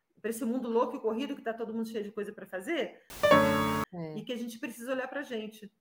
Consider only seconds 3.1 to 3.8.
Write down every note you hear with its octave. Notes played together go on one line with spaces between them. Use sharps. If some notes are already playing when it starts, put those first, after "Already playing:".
D5
F#2 D3 A3 C#5